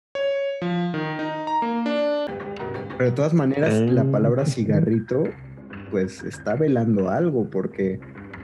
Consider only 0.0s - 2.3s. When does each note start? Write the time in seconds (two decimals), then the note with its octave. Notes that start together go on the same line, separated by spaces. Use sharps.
0.15 C#5
0.62 F3
0.94 D#3
1.19 D#4
1.47 A#5
1.62 A#3
1.86 D4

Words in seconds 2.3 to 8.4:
Pero de todas maneras, Ah. la palabra cigarrito, pues está velando algo, porque